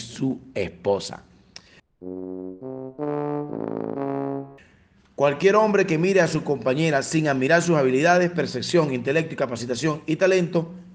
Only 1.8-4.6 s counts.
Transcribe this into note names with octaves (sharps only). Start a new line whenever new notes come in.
F#2
C3
D3
A1
C#3